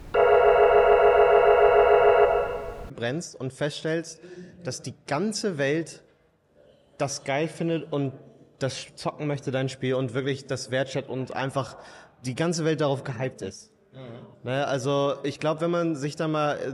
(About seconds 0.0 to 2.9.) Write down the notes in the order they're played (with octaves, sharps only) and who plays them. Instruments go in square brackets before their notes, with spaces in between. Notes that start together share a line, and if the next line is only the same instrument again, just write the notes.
[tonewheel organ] G#4 A#4 B4 C#5 E5 F5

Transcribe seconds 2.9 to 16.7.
brennst und feststellst, dass die ganze Welt das geil findet und das zocken möchte dein Spiel und wirklich das wertschätzt und einfach die ganze Welt darauf gehypt ist. Ne, also ich glaube, wenn man sich da mal